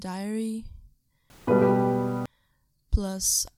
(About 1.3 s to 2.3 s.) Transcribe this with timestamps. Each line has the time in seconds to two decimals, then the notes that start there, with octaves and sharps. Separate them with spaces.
1.47 B2 G3 B4
1.61 G4